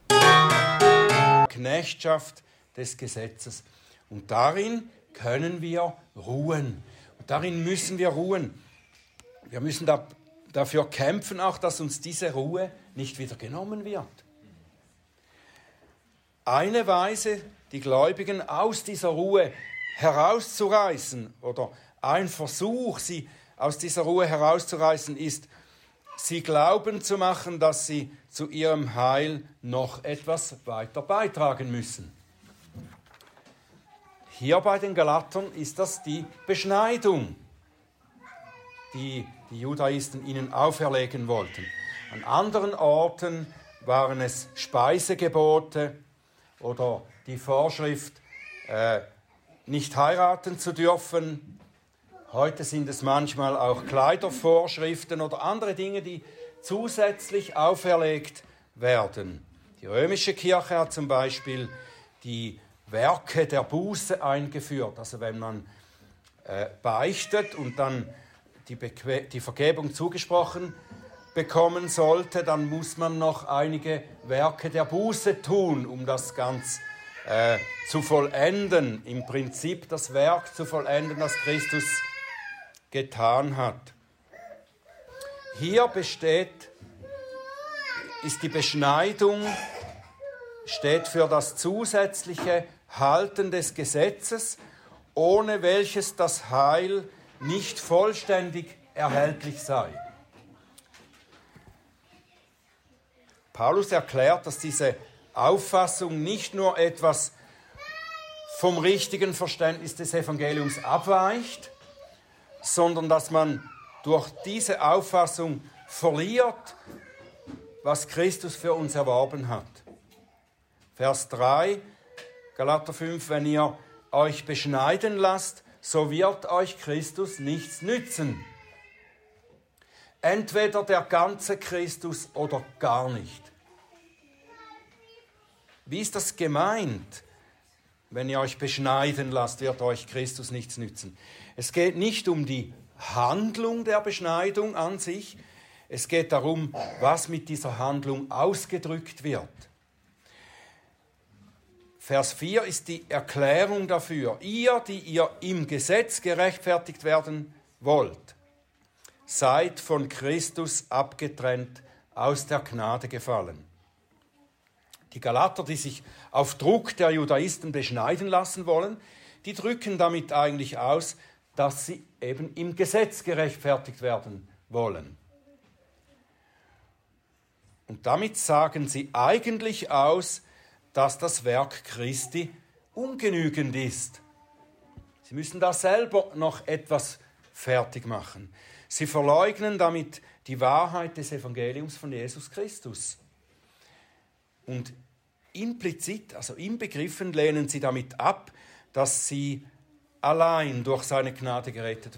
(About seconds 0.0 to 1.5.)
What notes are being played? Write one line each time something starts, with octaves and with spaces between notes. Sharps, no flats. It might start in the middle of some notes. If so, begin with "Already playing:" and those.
G#4
D#3 F#4
D#3 E4
G#3 F#4
C#3 A4